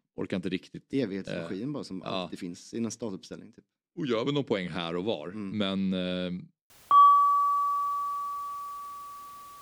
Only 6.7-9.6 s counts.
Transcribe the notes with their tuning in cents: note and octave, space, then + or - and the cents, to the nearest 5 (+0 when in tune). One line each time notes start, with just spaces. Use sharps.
D6 -45